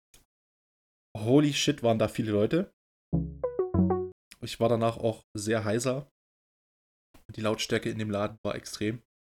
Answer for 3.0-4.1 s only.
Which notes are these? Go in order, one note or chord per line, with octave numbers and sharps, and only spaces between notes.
C#2 C#3 E3
B4
F#4
F#2 F#3 E4
F#4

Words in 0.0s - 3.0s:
Holy shit, waren da viele Leute.